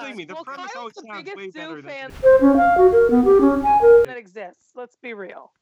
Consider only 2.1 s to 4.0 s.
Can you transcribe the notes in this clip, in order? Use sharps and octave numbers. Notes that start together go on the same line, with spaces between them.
C5
C#4
F5
F#4
A#4
B3
G4
C#4
G#5
A#4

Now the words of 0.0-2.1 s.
believe me, the well, premise Kyle's always the sounds way biggest better Zoo than fan